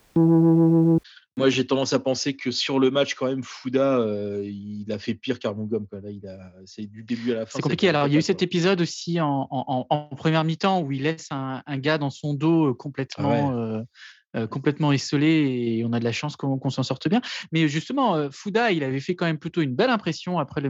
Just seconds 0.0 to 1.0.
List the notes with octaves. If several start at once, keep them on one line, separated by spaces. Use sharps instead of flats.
E3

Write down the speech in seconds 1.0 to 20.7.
Moi, j'ai tendance à penser que sur le match, quand même, Fouda, euh, il a fait pire qu'Armongom. Là, il a, c'est du début à la fin. C'est compliqué. Alors, il y a eu cet épisode aussi en, en, en première mi-temps où il laisse un, un gars dans son dos complètement, euh, euh, complètement esselé et on a de la chance qu'on qu'on s'en sorte bien. Mais justement, euh, Fouda, il avait fait quand même plutôt une belle impression après le